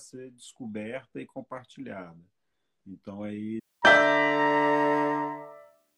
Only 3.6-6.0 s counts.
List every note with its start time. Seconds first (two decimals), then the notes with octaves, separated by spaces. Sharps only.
3.85 D3 D5 E5 A#5 G6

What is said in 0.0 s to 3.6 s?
ser descoberta e compartilhada. Então aí